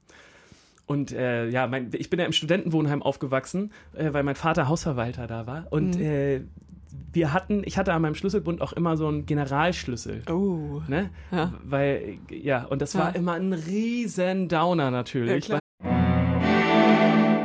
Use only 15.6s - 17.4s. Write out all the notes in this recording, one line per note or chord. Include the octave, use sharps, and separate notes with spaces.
F2 B2 F#3
E3 A3 D4 F#4 G4